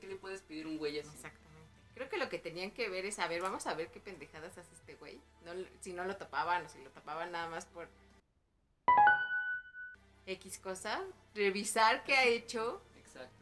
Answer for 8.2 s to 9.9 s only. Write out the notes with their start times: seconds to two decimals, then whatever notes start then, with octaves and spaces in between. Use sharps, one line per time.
8.88 B5
8.97 G#5
9.07 F#6